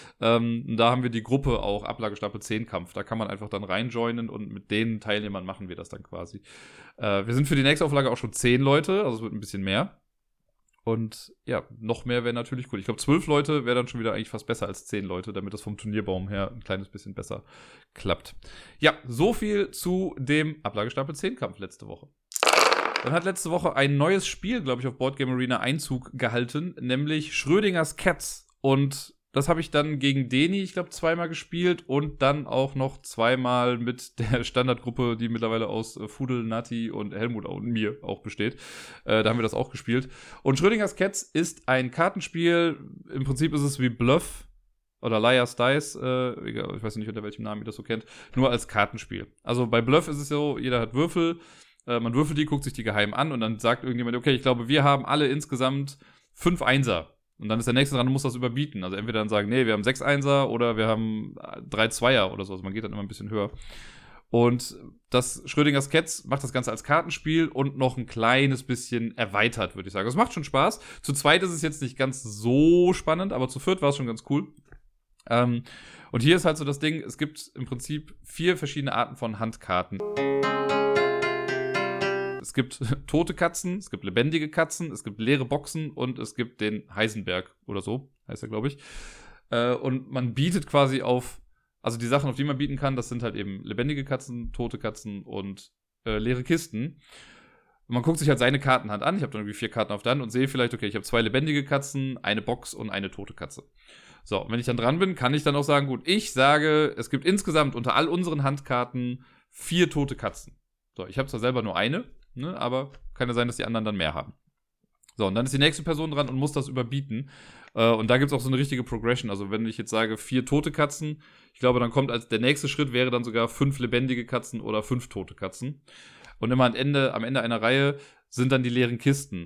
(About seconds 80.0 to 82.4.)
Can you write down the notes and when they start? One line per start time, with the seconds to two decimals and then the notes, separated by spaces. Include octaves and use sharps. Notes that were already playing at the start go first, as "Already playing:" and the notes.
Already playing: F3 G#3
80.17 C#3
80.43 G#3 C4
80.69 G#3 C#4
80.95 C3 F4
81.22 C3 F4
81.48 C3 G4
81.74 G3 F4
82.01 G3 G4